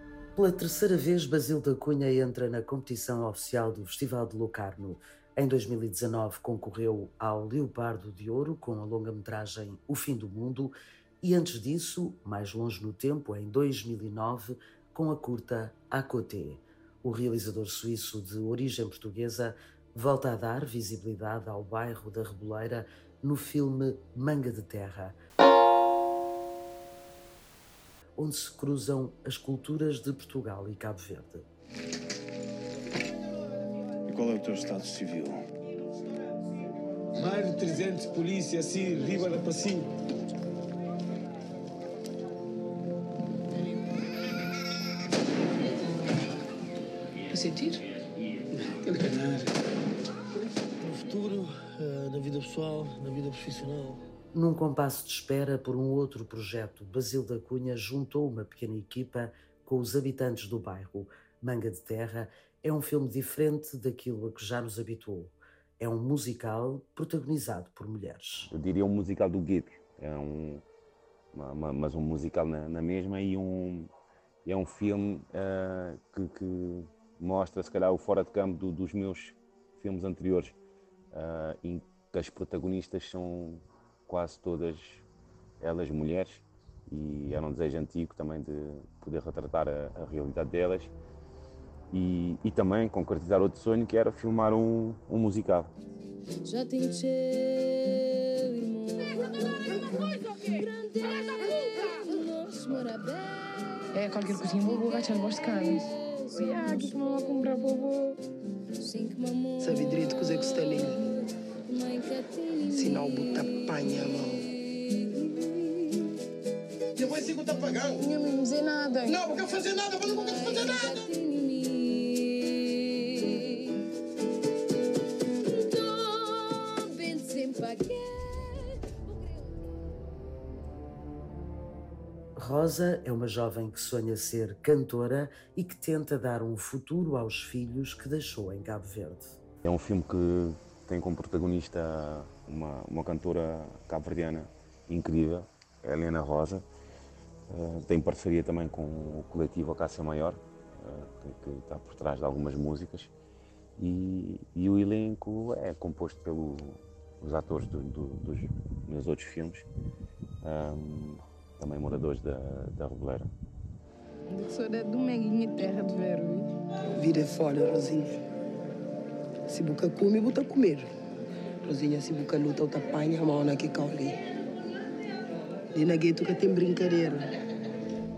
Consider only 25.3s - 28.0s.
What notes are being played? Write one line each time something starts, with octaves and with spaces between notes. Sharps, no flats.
C#4 F4 A#4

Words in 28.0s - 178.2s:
onde se cruzam as culturas de Portugal e Cabo Verde qual é o teu estado civil? Mais de 300 polícia assim, riba da passinho. A sentir? Enganar. No futuro, eh, na vida pessoal, na vida profissional. Num compasso de espera por um outro projeto, Basil da Cunha juntou uma pequena equipa com os habitantes do bairro Manga de Terra é um filme diferente daquilo a que já nos habituou. É um musical protagonizado por mulheres. Eu diria um musical do Gip. É um, uma, uma, mas um musical na, na, mesma e um, é um filme uh, que, que, mostra, se calhar, o fora de campo do, dos meus filmes anteriores, uh, em que as protagonistas são quase todas elas mulheres e era um desejo antigo também de poder retratar a, a realidade delas e, e também concretizar outro sonho que era filmar um, um musical. Já tenho É, qualquer coisinha vou, vou agachar no de carne. Ah, que que mamãe comprar vovô? Sabe direito cozer com estalinho. Sinal buta panha, mão. Depois sigo tá pagando. Não me dizer nada. Não, porque eu fazer nada, mas não vou fazer nada. Rosa é uma jovem que sonha ser cantora e que tenta dar um futuro aos filhos que deixou em Cabo Verde. É um filme que tem como protagonista uma, uma cantora cabo-verdiana incrível, Helena Rosa. Uh, tem parceria também com o coletivo Acácia Maior, uh, que, que, está por trás de algumas músicas. E, e o elenco é composto pelos atores do, do, dos meus outros filmes. Um, também moradores da, da Reboleira. Sou da Dominguinha, terra de Vero. Vira fora, Rosinha. Se buca come, buta comer. Rosinha, se buca luta, o tapanha a mão na que cauli. E na gueto que tem brincadeira.